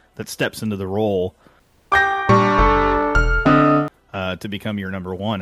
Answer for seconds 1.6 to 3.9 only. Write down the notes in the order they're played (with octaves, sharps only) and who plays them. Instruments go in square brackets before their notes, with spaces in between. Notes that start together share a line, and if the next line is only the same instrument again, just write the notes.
[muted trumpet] G4 [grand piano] D6 G6 A#6
[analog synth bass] A#2 [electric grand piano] G3 C#6 [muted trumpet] D4
[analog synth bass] F#1 [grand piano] A4
[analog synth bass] E1 [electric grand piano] F6
[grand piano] D3 [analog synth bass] C4 [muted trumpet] D#5